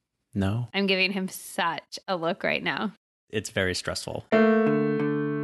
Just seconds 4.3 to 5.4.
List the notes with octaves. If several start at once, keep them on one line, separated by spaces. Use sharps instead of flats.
A3 A#3
D3
D3